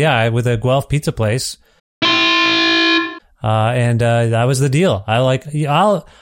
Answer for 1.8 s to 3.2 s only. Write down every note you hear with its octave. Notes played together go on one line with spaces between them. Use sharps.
E4 C6